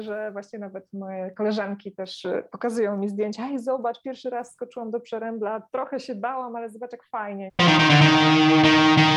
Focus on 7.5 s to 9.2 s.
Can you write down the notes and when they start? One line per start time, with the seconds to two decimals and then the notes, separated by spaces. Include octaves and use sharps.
7.60 F3
7.68 D#3
7.79 D#3
7.89 D3
8.01 D#3
8.65 D#3
8.98 D#3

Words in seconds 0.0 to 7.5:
że właśnie nawet moje koleżanki też pokazują mi zdjęcia. Hej, zobacz, pierwszy raz skoczyłam do przerębla, trochę się bałam, ale zobacz jak fajnie,